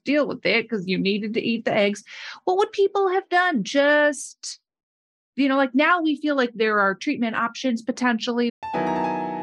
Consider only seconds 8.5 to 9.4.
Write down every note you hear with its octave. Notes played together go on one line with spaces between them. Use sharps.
A5
D#3 F#3 B3 E4 G#5
A#5
A5
G#5